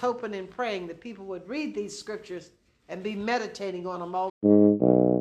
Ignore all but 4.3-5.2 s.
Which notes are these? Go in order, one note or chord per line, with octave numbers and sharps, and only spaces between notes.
G#2
B1